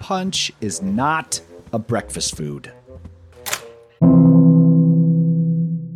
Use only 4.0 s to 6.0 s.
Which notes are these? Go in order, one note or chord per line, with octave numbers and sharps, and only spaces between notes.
C3 E3 F3 C4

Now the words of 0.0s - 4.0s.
punch is not a breakfast food.